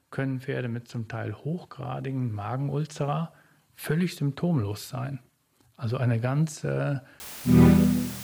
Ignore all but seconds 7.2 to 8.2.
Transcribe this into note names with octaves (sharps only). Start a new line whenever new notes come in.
E2 B2 G3 B3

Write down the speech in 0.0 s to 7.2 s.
können Pferde mit zum Teil hochgradigen Magenulzera völlig symptomlos sein. Also eine ganz äh,